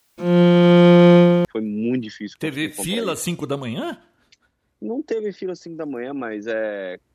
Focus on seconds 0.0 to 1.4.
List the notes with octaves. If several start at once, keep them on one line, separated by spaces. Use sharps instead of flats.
F3